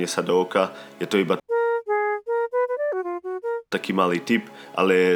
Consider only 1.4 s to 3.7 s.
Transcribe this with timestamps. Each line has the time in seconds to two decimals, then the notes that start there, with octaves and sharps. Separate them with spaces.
1.49 A#4
1.87 G#4
2.27 A#4
2.52 B4
2.68 B4
2.78 D5
2.92 F#4
3.04 F4
3.24 F#4
3.43 A#4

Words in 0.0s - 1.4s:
sa do oka. Je to iba